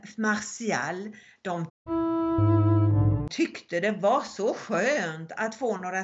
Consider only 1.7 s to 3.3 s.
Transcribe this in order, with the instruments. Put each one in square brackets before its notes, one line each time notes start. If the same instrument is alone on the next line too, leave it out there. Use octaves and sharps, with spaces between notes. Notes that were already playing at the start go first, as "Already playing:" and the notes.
[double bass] E4
[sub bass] G#2
[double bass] A#1 D3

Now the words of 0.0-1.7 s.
Martial, de